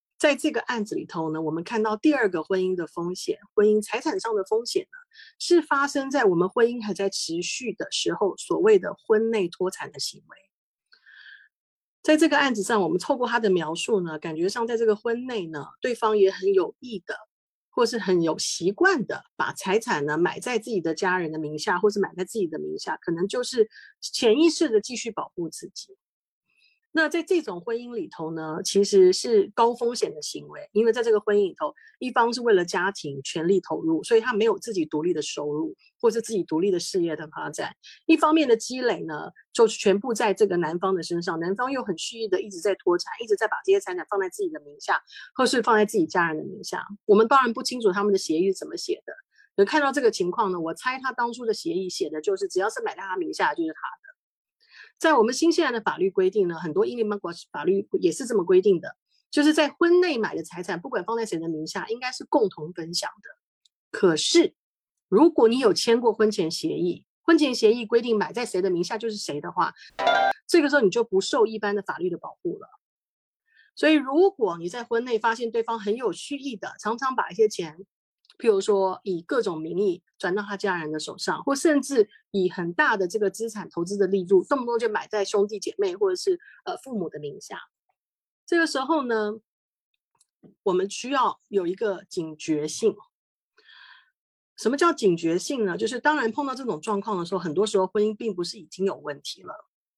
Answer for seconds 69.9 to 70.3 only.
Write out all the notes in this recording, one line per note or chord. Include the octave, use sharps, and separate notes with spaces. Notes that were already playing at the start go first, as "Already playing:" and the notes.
C3 G3
F5
G5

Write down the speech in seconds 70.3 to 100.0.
这个时候你就不受一般的法律的保护了。所以，如果你在婚内发现对方很有蓄意的，常常把一些钱。譬如说，以各种名义转到他家人的手上，或甚至以很大的这个资产投资的力度，动不动就买在兄弟姐妹或者是呃父母的名下。这个时候呢，我们需要有一个警觉性。什么叫警觉性呢？就是当然碰到这种状况的时候，很多时候婚姻并不是已经有问题了，